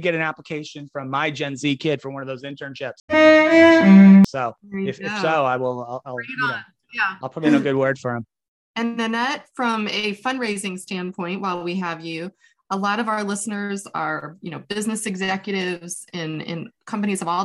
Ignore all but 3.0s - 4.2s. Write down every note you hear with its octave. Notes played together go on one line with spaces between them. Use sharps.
D#4
E4
G3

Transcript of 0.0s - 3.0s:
get an application from my gen z kid for one of those internships.